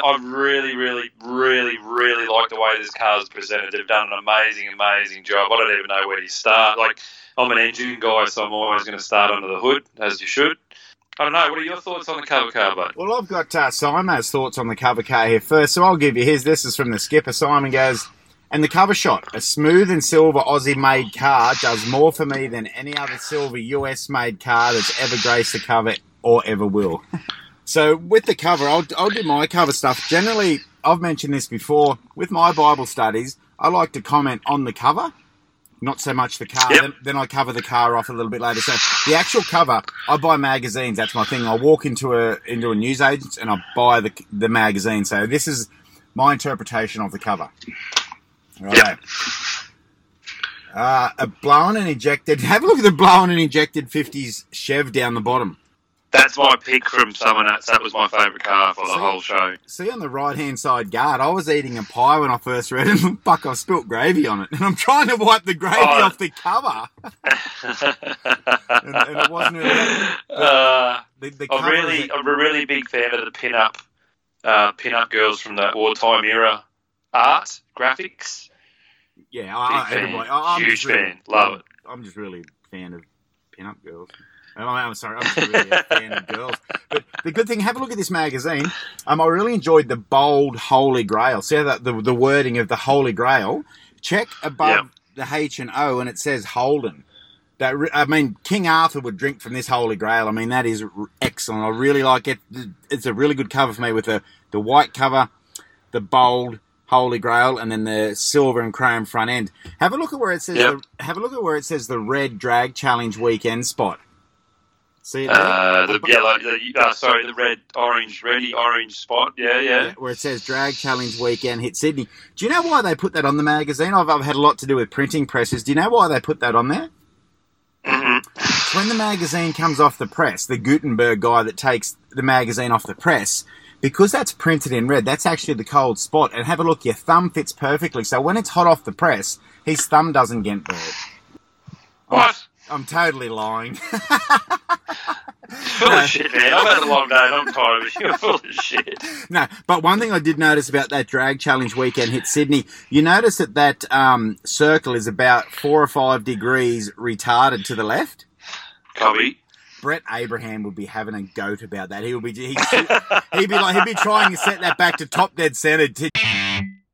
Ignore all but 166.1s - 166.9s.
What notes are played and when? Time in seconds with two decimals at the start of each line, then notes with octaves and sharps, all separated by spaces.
166.17 A3
166.24 A2
166.31 G2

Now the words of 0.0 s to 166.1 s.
I really, really, really, really like the way this car is presented. They've done an amazing, amazing job. I don't even know where to start. Like, I'm an engine guy, so I'm always going to start under the hood, as you should. I don't know. What are your thoughts on the cover car, bud? Well, I've got uh, Simon's thoughts on the cover car here first, so I'll give you his. This is from the skipper. Simon goes, and the cover shot, a smooth and silver Aussie made car does more for me than any other silver US made car that's ever graced the cover or ever will. so, with the cover, I'll, I'll do my cover stuff. Generally, I've mentioned this before, with my Bible studies, I like to comment on the cover. Not so much the car. Yep. Then, then I cover the car off a little bit later. So the actual cover, I buy magazines. That's my thing. I walk into a into a newsagent and I buy the the magazine. So this is my interpretation of the cover. Right. Yep. Uh, a blown and injected. Have a look at the blown and injected 50s Chev down the bottom. That's my pick from Summernats. That was my favourite car for the See? whole show. See on the right hand side guard, I was eating a pie when I first read it, and fuck, I spilt gravy on it, and I'm trying to wipe the gravy Oh. off the cover, and, and it wasn't really. uh, The, the I'm really, a- I'm a really big fan of the pin-up, uh, pin-up girls from that wartime era art graphics. yeah, I, I, fan. everybody, I, I'm Huge really, fan. Love it. I'm just really a fan of pin-up girls. Oh, I'm sorry, I'm just really a fan of girls. But the good thing, have a look at this magazine. Um, I really enjoyed the bold Holy Grail. See how that the, the wording of the Holy Grail. Check above the H and O, and it says Holden. That I mean, King Arthur would drink from this Holy Grail. I mean, that is excellent. I really like it. It's a really good cover for me with the the white cover, the bold Holy Grail, and then the silver and chrome front end. Have a look at where it says. Yep. The, have a look at where it says the red drag challenge weekend spot. See? Uh, the yellow, the, uh, sorry, the red, orange, ready orange spot. Yeah, yeah. Yeah, where it says drag challenge weekend hit Sydney. Do you know why they put that on the magazine? I've, I've had a lot to do with printing presses. Do you know why they put that on there? Mhm. when the magazine comes off the press, the Gutenberg guy that takes the magazine off the press, because that's printed in red, that's actually the cold spot. And have a look, your thumb fits perfectly. So when it's hot off the press, his thumb doesn't get burned. What? I'm totally lying. Full of shit, man. I've had a long day and I'm tired of it. You're full of shit. no, but one thing I did notice about that drag challenge weekend hit Sydney, you notice that that um, circle is about four or five degrees retarded to the left. Copy. Brett Abraham would be having a goat about that. He would be he'd, he'd be like he'd be trying to set that back to top dead center to